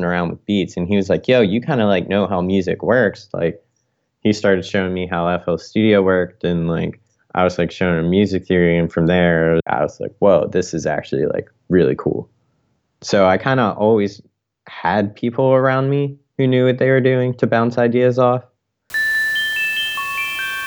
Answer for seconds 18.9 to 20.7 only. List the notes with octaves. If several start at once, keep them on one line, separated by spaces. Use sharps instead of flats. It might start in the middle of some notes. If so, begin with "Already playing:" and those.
A6
A6
G7
E7
G7
C#6
D7
G6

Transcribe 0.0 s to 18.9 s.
around with beats, and he was like, "Yo, you kind of like know how music works." Like, he started showing me how FL Studio worked, and like I was like showing him music theory, and from there, I was like, "Whoa, this is actually like really cool." So I kind of always had people around me who knew what they were doing to bounce ideas off